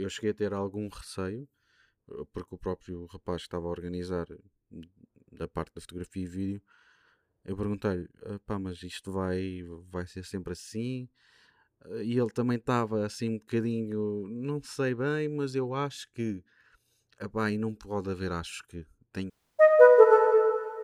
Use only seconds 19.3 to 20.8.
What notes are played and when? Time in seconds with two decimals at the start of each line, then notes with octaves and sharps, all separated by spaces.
19.59 D#5
19.79 B4
19.98 A4
20.10 A4